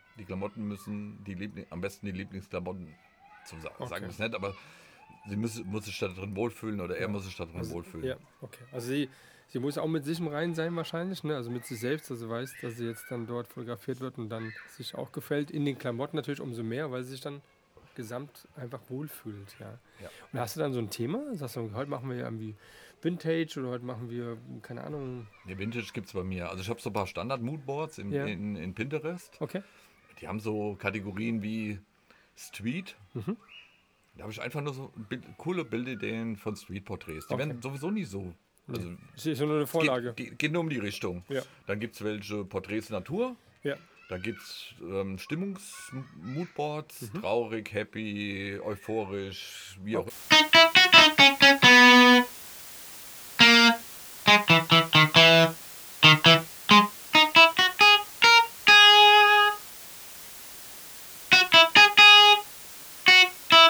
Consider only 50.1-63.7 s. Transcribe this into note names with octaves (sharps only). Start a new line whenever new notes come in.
D#4
E4
F#4
E4
D#4
C#4
C#4
B3
A#3
G#3
E3
E3
D#3
E3
D#3
E3
G#3
D#4
E4
F#4
G#4
A#4
G#4
F#4
E4
G#4
G#4
F#4
E4